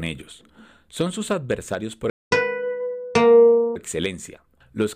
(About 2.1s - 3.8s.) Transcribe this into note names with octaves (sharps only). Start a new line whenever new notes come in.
B4
A#3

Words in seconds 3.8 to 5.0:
excelencia, los